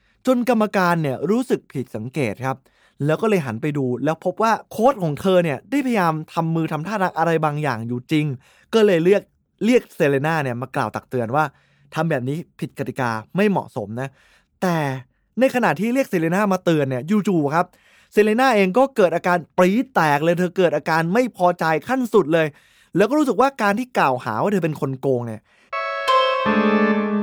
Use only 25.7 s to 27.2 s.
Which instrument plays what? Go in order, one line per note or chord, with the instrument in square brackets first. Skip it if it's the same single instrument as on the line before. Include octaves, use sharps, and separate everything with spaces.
[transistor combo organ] C#5 E5
[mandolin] C5
[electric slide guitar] G#3 [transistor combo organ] A3 D4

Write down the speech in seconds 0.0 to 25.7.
จนกรรมการเนี่ยรู้สึกผิดสังเกตครับแล้วก็เลยหันไปดูแล้วพบว่าโค้ชของเธอเนี่ยได้พยายามทำมือทำท่าทางอะไรบางอย่างอยู่จริงก็เลยเรียกเรียกเซเลนาเนี่ยมากล่าวตักเตือนว่าทำแบบนี้ผิดกติกาไม่เหมาะสมนะแต่ในขณะที่เรียกเซเลนามาเตือนเนี่ยจู่ๆครับเซเลนาเองก็เกิดอาการปรี๊ดแตกเลยเธอเกิดอาการไม่พอใจขั้นสุดเลยแล้วก็รู้สึกว่าการที่กล่าวหาว่าเธอเป็นคนโกงเนี่ย